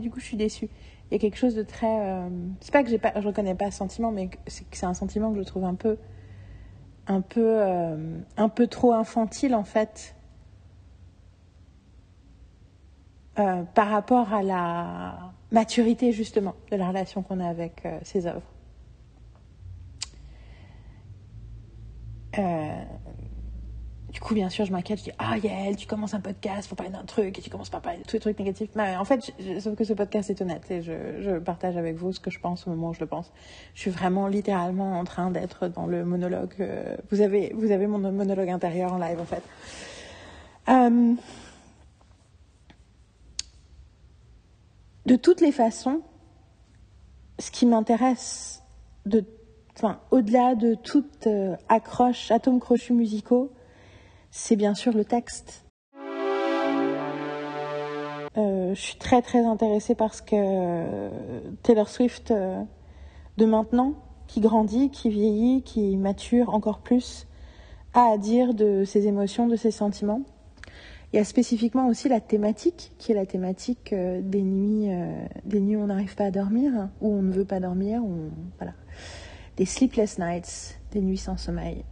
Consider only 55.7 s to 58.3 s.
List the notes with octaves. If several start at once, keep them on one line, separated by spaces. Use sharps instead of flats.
C#4 E4 G4
D3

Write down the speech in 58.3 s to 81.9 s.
Euh, je suis très très intéressée parce que euh, Taylor Swift euh, de maintenant, qui grandit, qui vieillit, qui mature encore plus, a à dire de ses émotions, de ses sentiments. Il y a spécifiquement aussi la thématique, qui est la thématique des nuits, des nuits où on n'arrive pas à dormir, où on ne veut pas dormir, voilà. des sleepless nights, des nuits sans sommeil.